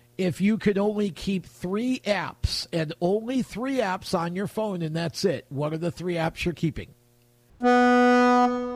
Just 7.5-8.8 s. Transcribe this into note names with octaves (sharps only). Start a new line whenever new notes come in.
B3